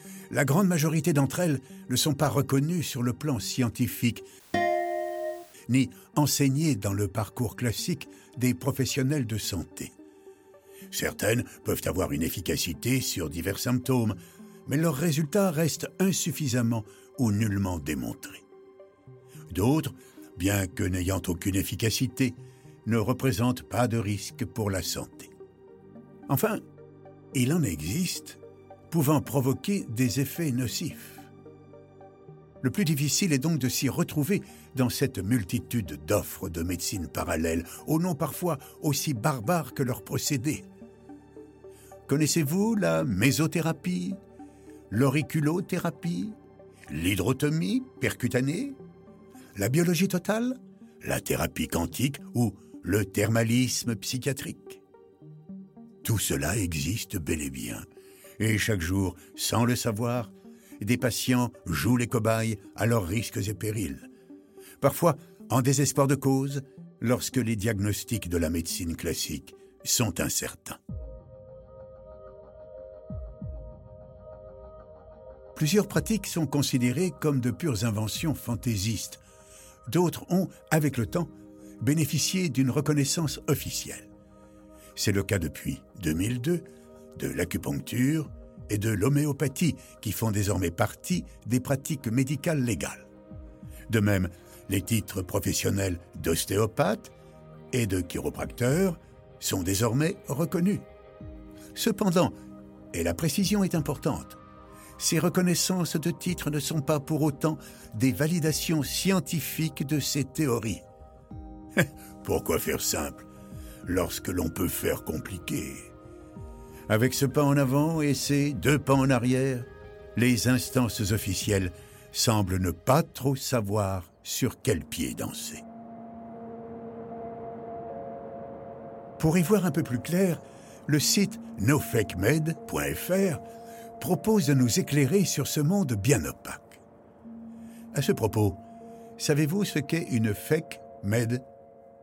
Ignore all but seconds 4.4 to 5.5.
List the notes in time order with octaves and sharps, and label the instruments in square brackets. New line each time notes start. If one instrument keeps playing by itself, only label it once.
[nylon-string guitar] F4 [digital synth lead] D#5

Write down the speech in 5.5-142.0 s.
ni enseignées dans le parcours classique des professionnels de santé. Certaines peuvent avoir une efficacité sur divers symptômes, mais leurs résultats restent insuffisamment ou nullement démontrés. D'autres, bien que n'ayant aucune efficacité, ne représentent pas de risque pour la santé. Enfin, il en existe pouvant provoquer des effets nocifs. Le plus difficile est donc de s'y retrouver dans cette multitude d'offres de médecine parallèles, au nom parfois aussi barbares que leurs procédés. Connaissez-vous la mésothérapie, l'auriculothérapie, l'hydrotomie percutanée, la biologie totale, la thérapie quantique ou le thermalisme psychiatrique? Tout cela existe bel et bien, et chaque jour, sans le savoir, des patients jouent les cobayes à leurs risques et périls. Parfois, en désespoir de cause, lorsque les diagnostics de la médecine classique sont incertains. Plusieurs pratiques sont considérées comme de pures inventions fantaisistes. D'autres ont, avec le temps, bénéficié d'une reconnaissance officielle. C'est le cas depuis 2002 de l'acupuncture, et de l'homéopathie qui font désormais partie des pratiques médicales légales. De même, les titres professionnels d'ostéopathe et de chiropracteur sont désormais reconnus. Cependant, et la précision est importante, ces reconnaissances de titres ne sont pas pour autant des validations scientifiques de ces théories. Pourquoi faire simple? Lorsque l'on peut faire compliqué avec ce pas en avant et ces deux pas en arrière, les instances officielles semblent ne pas trop savoir sur quel pied danser. Pour y voir un peu plus clair, le site nofakmed.fr propose de nous éclairer sur ce monde bien opaque. À ce propos, savez-vous ce qu'est une fake med